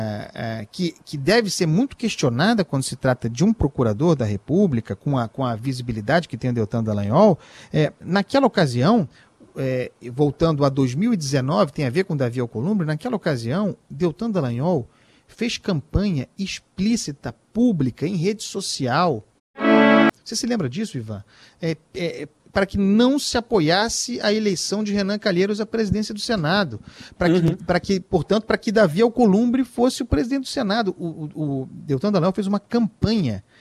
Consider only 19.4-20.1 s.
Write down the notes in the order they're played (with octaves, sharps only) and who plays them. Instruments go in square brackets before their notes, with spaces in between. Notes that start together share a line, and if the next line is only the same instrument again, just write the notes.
[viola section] D3 A3 C#4 E4